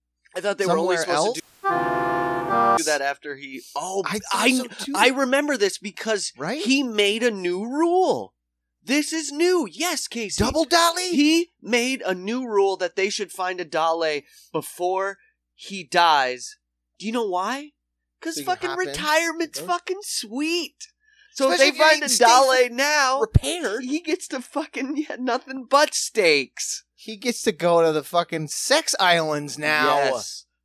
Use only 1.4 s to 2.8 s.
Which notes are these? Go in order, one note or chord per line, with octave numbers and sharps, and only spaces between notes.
G4
D2 C3 E3 F4
A#2 G3 A#3 G4